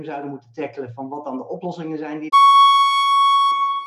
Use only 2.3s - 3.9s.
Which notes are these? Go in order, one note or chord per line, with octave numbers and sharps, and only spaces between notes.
C#6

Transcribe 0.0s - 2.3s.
zouden moeten tackelen. Van wat dan de oplossingen zijn die